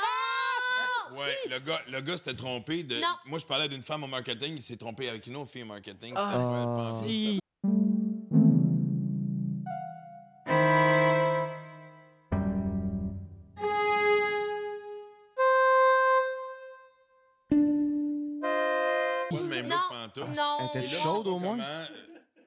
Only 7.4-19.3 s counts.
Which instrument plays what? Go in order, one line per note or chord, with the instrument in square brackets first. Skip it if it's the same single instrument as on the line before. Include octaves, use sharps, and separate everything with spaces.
[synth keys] G3 A3
D#3 E3 G#3 A3 B3 C4
C#3 E3 G3
F5 F#5
[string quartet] D#3 E4 C5 B5
[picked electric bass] D#1 F#2 G3
[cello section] G#4
[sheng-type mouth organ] C5
[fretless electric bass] D4
[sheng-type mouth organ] F4 C5 [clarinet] D#5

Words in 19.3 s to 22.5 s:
Pas le même Non, Elle était chaude, je sais au moins? comment-